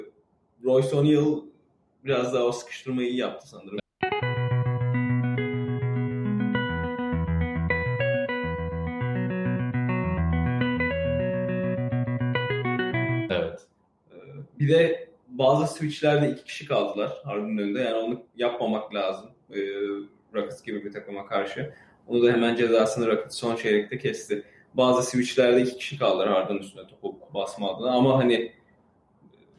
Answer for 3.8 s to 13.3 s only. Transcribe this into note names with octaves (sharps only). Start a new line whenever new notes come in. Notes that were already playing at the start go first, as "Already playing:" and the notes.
F#4
G#4
B2 B4
B2
B2
B2
B2
B3
B2
B3
B3 G#4
B2
B2
B2
B3
B2
G#3
B3
B2 B4
E2
B3
B3
E2
E2
B3
E2
E2 B4
B2
B2 C#5
B3
B3 B4
E2
E2
E2
B3
B2
F#3
F#3
B2
B2
B2
F#3
E2
E2
B3
B2
B3 B4
E2 B4
E2 C#5
B2
F#3
B2
F#3
B2
B2
B2
B2
B2
B2 B4
B2 G#4
B3 F#4
F#3 F#4
B2 E4
B2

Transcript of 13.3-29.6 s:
Evet. E, bir de bazı switchlerde iki kişi kaldılar Harden'ın önünde. Yani onu yapmamak lazım. E, Rockets gibi bir takıma karşı. Onu da hemen cezasını Rocket son çeyrekte kesti. Bazı switchlerde iki kişi kaldılar Harden üstüne topu basma adına ama hani